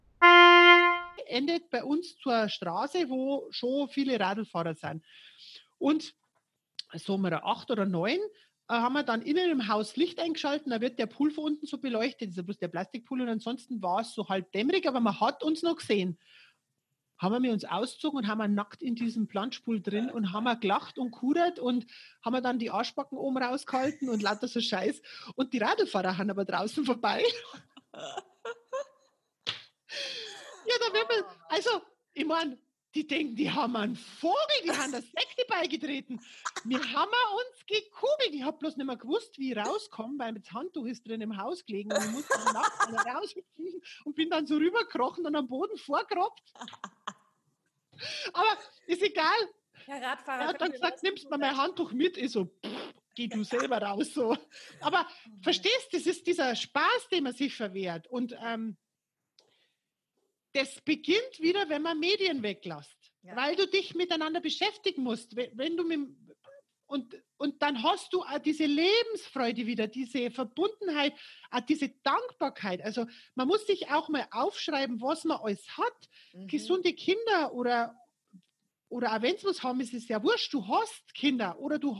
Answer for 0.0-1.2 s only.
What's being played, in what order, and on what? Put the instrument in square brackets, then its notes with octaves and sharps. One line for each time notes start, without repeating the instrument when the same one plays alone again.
[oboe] F4